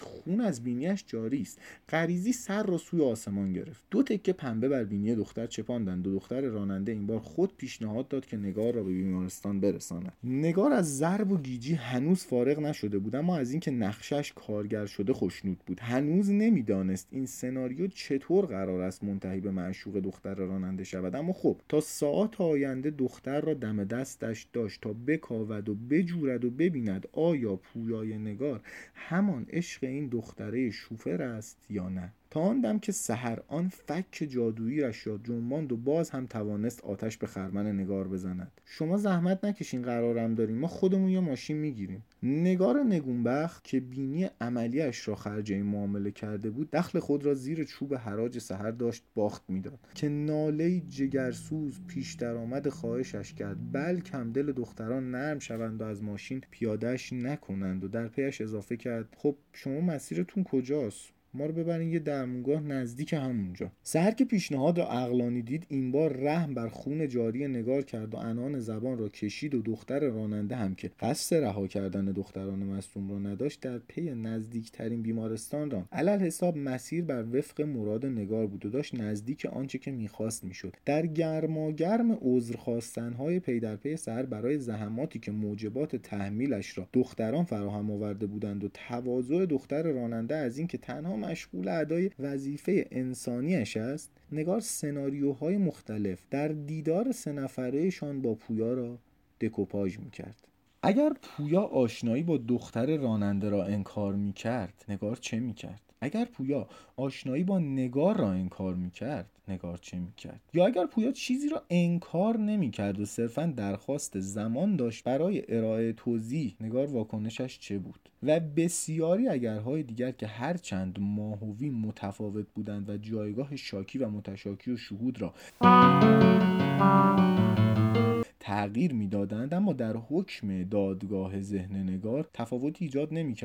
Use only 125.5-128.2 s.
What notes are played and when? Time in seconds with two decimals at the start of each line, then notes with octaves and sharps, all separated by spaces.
125.62 F#3 B3
125.82 C#3
126.01 A3
126.21 F#3
126.40 F#3
126.59 C#3
126.79 F#3 G3
126.98 D4
127.17 F#3
127.37 A2
127.57 A2
127.76 A2
127.95 A#3